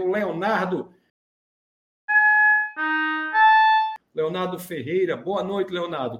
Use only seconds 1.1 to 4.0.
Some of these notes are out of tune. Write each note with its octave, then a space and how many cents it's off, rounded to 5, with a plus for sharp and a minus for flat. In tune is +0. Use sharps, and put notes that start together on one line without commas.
G#5 +35
D#4 +0
A5 -10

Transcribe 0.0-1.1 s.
O Leonardo,